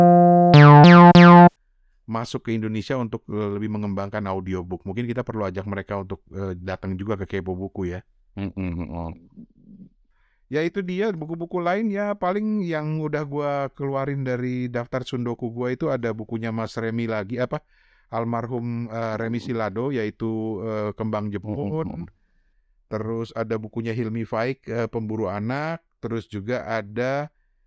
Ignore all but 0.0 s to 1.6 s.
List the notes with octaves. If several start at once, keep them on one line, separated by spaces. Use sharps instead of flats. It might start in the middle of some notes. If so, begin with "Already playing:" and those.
Already playing: F3
D3
F3
F3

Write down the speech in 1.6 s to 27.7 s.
masuk ke Indonesia untuk uh, lebih mengembangkan audiobook. Mungkin kita perlu ajak mereka untuk uh, datang juga ke Kepo Buku ya. Mm -hmm. Ya itu dia buku-buku lain ya paling yang udah gua keluarin dari daftar sundoku gua itu ada bukunya Mas Remi lagi apa almarhum uh, Remi Silado yaitu uh, Kembang Jepun. Mm -hmm terus ada bukunya Hilmi Faik uh, Pemburu Anak, terus juga ada